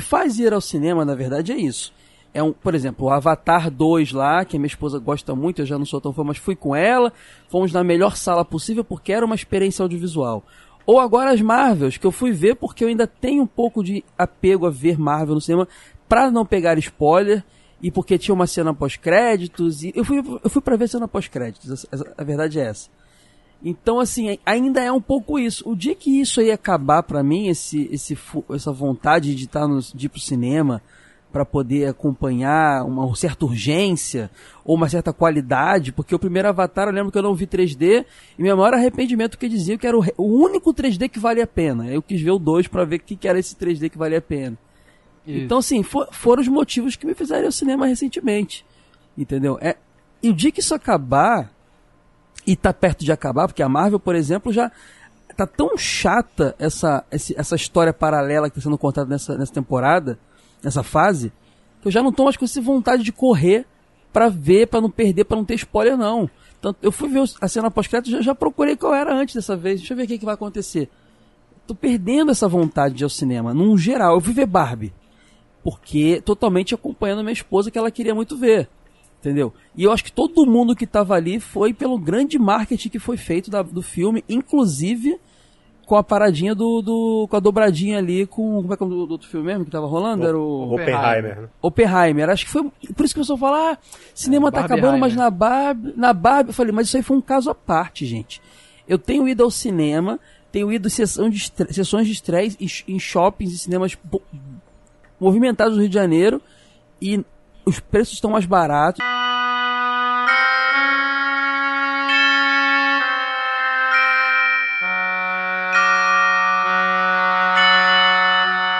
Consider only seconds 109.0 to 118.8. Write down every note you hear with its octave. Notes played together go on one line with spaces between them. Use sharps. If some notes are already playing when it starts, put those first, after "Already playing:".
Already playing: B3 B6 D#7 F#7
C4 F6 A#6 C#7
C#4
A6 C#7 E7 G7
C4
F6 A#6 D7
F#3
D6 F6 A#6 D#7
F#3
E6 A6 C#7 F#7
F#3